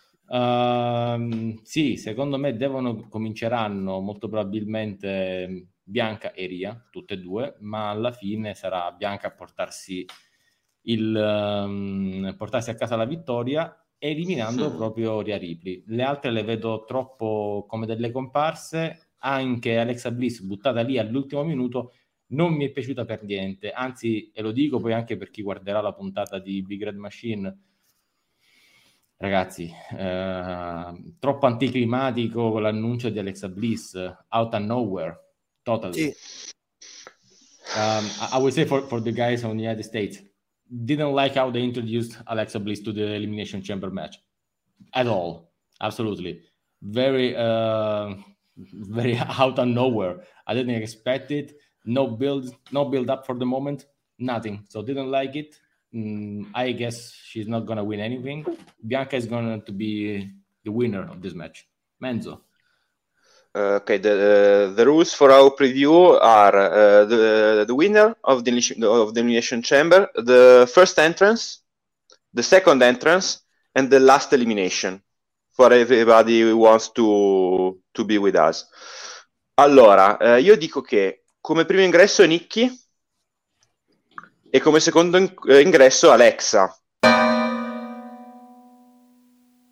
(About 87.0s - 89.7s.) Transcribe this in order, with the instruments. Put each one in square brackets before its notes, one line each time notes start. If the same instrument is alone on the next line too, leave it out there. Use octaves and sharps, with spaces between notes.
[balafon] A#3 [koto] B3 D5 [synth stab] C5 G5 A#6 [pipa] D#5